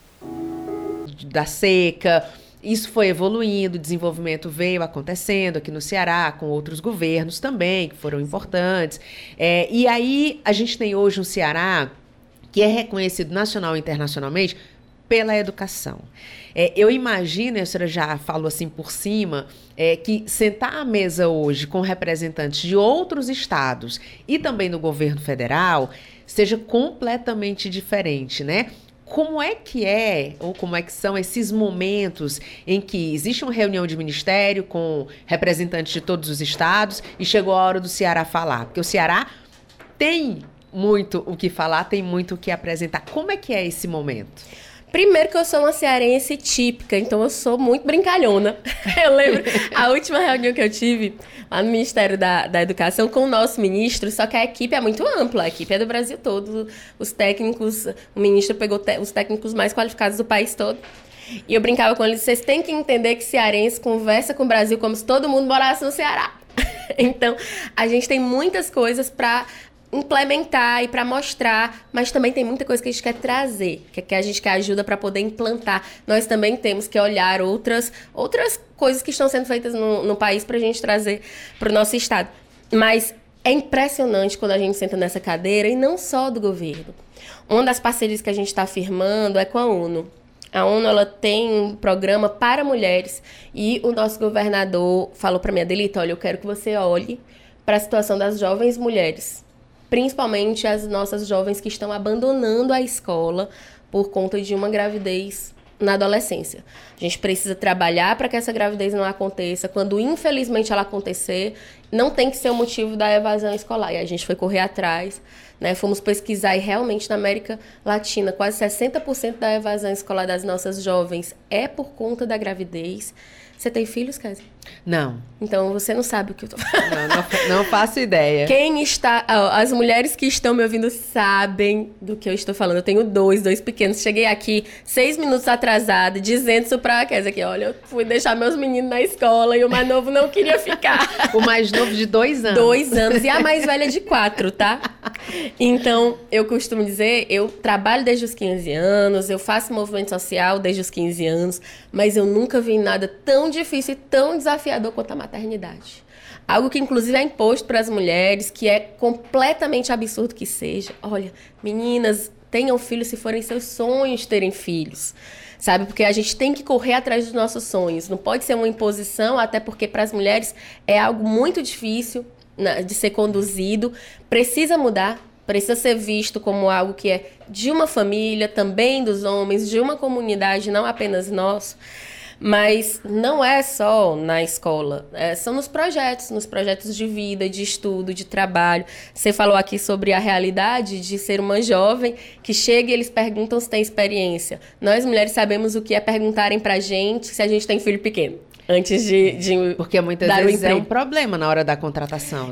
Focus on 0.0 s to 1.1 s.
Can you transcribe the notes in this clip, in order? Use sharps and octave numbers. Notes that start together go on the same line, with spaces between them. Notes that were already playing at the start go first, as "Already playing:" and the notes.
E2 C#3 E3 F#4
E4
F#4
E4 G#4
E4 G#4